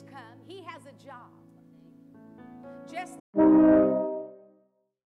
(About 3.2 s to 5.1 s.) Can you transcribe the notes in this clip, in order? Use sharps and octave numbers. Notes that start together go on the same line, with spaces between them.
C3 G3 D#4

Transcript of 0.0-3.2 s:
come, he has a job. Just